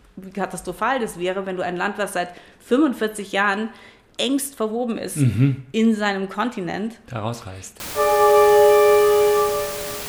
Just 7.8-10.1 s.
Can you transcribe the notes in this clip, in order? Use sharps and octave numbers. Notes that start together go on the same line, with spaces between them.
G#4 D5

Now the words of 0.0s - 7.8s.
wie katastrophal das wäre, wenn du ein Land, was seit 45 Jahren engst verwoben ist mhm. in seinem Kontinent, herausreißt.